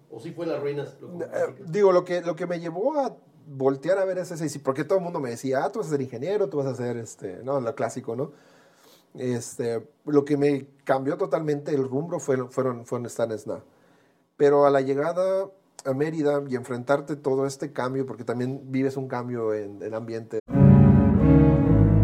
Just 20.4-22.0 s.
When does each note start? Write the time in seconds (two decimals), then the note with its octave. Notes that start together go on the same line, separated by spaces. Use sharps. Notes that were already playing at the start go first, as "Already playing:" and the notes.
20.53 F#1 D2 G#2 C#3 F#3 G3
21.19 C#2 D#3 A3 C#4
21.62 G#1 D#3 E3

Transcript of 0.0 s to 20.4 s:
O si fue en las ruinas. Eh, digo, lo que, lo que me llevó a voltear a ver ese, sí, porque todo el mundo me decía, ah, tú vas a ser ingeniero, tú vas a ser, este, no, lo clásico, ¿no? Este, lo que me cambió totalmente el rumbo fue, fueron, fueron estar en SNA. Pero a la llegada a Mérida y enfrentarte todo este cambio, porque también vives un cambio en el ambiente